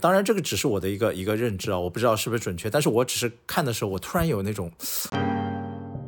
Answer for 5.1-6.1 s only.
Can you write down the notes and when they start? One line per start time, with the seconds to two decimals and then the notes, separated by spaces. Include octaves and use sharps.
5.12 G2 C#3 A#3 G5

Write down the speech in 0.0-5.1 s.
当然，这个只是我的一个一个认知啊，我不知道是不是准确。但是我只是看的时候，我突然有那种，